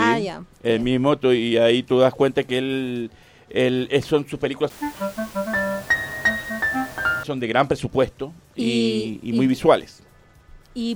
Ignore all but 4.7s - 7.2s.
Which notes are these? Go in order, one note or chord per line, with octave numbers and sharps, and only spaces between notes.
D4
G3
A3
G3
A3
G3 A6
A#6
A3 A#6
A3
A6
C4
G6
F6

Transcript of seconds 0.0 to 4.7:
Ah, ya. El mismo, y ahí tú das cuenta que él, él- son, sus películas